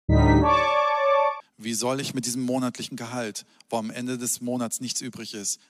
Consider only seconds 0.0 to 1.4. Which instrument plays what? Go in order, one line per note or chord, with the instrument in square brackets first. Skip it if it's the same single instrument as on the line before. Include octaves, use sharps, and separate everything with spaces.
[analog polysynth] D2 A2 D3 G3 D#4 B6
C#5 D5 A5 C#6 D6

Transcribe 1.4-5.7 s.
wie soll ich mit diesem monatlichen Gehalt, wo am Ende des Monats nichts übrig ist,